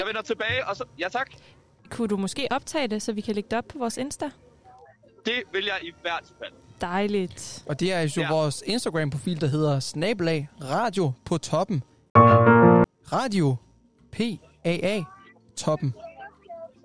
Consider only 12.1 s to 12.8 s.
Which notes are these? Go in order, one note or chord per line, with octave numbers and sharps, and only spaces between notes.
A#2 C#6
A#2
A#3
F3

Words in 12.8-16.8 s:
Radio P-A-A toppen.